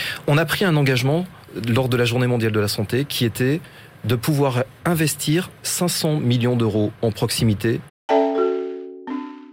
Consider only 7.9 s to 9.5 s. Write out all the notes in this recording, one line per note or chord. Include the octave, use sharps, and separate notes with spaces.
C#4 A4 D5 E5 G5 A5
F#4 A4
C4 D4